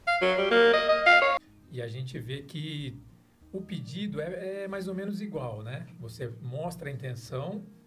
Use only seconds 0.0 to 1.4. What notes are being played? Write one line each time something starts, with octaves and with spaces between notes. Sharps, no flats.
F5
F#3
G3
A#3
D#5
D#5
F5
C#5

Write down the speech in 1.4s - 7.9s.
E a gente vê que o pedido é, é mais ou menos igual, né? Você mostra a intenção